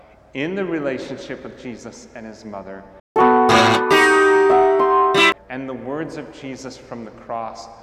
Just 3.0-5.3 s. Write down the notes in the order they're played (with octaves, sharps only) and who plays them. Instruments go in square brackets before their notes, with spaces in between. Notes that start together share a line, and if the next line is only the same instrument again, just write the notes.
[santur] B3 F#4 A4
[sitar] G#2 [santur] F#5 D#6
[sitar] D#4 G4 [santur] A#5
[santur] E5 F#5
C6
[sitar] G3 E4